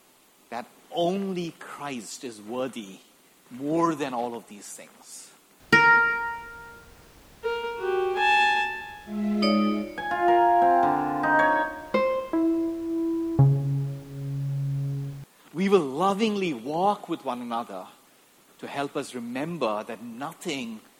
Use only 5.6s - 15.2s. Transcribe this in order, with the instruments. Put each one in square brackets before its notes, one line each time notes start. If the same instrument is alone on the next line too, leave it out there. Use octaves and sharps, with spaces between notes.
[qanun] A#4
[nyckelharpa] A#4
F#4 G4
G#5 A5
[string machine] G#3 F4 E5
[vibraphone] D#4 C#5 D5
[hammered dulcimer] G#5
F4
A#4
C4
D3
D#4
C#5
[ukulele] C5
[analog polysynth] E4
C#3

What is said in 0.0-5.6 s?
that only Christ is worthy more than all of these things.